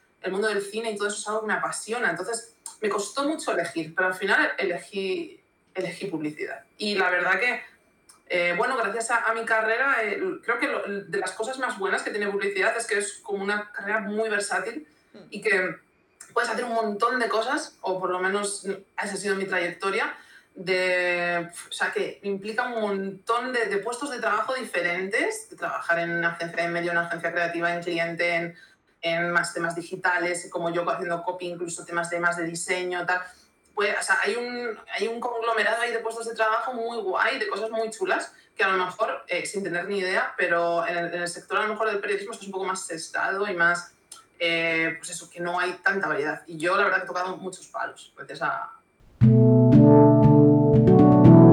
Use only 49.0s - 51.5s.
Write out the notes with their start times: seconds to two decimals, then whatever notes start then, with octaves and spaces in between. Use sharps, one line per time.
49.21 B2 A3
49.72 D3 A3 D4
50.23 D3 A3
50.73 B2 A3
50.87 F#3 F#4
50.99 D4
51.12 B3
51.24 B2 E3 F#3 A3 E4